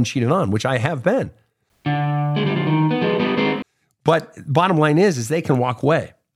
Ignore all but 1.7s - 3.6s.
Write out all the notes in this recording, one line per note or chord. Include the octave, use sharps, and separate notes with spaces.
D3
G#3
G3
F3
D#3
B3
F3 G#3
G3 B3
G#3 C4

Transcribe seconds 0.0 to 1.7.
cheated on, which I have been.